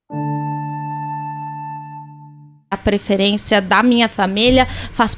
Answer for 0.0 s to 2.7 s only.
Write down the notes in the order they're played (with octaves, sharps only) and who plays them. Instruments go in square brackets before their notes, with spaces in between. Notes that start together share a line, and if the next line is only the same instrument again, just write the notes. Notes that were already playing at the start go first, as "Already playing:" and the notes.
[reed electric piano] D3 A3 D4 [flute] A5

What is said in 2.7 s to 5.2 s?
a preferência da minha família. Faço